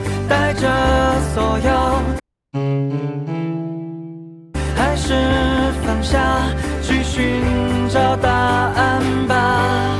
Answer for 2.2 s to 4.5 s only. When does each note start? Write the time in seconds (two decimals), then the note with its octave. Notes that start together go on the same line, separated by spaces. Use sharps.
2.54 C#3
2.91 D3
3.27 E3